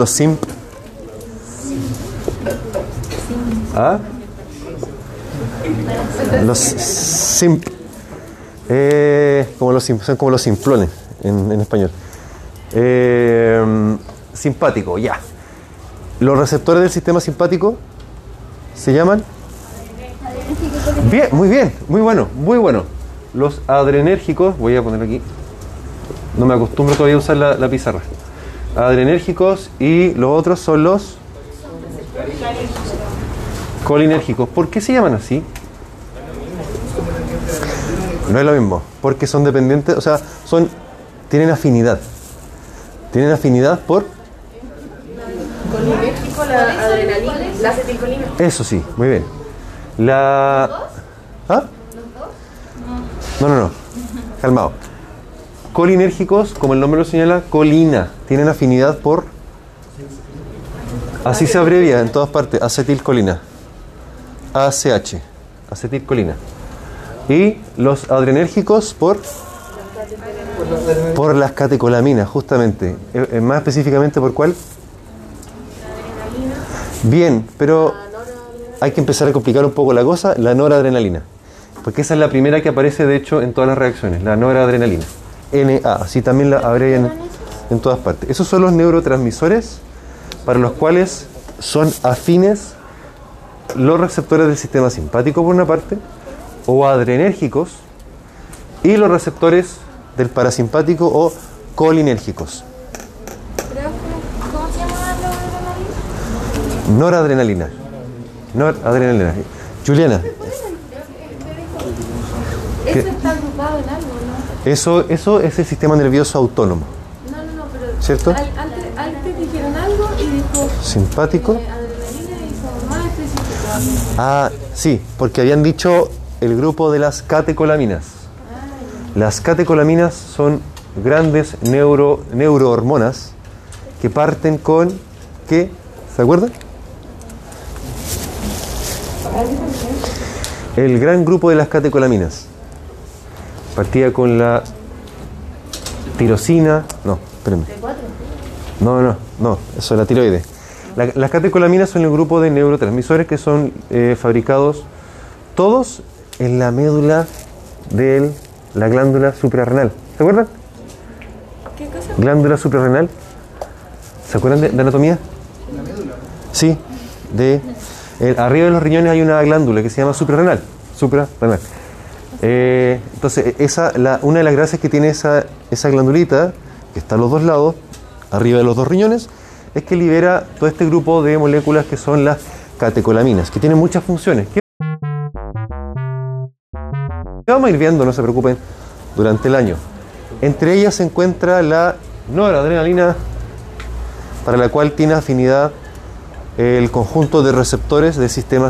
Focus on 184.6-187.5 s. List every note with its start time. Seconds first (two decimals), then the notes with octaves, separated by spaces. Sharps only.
184.80 D#3
185.02 D3
185.34 G#1
185.54 A2
185.69 C#2
185.95 C3
186.73 D2
186.92 C#3
187.08 E2
187.24 F#1